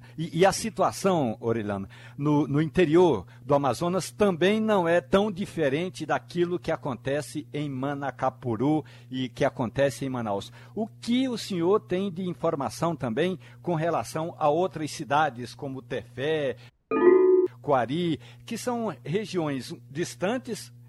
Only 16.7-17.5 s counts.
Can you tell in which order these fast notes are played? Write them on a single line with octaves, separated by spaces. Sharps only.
A4 D#4 F4 F#4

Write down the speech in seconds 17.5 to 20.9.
Coari, que são regiões distantes